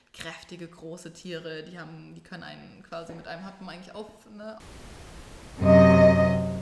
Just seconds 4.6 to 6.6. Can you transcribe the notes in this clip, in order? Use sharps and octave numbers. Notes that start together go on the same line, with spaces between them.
F#2 C3 D#5